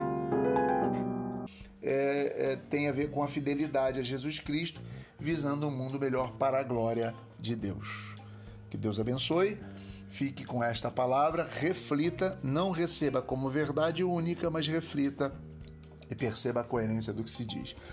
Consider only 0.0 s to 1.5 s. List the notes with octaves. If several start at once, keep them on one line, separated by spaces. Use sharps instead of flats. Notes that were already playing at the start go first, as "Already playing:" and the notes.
Already playing: D2 C3 G3 F4
D2 C3 G3 G#4
B4
G#5
G5
B1 B2 G3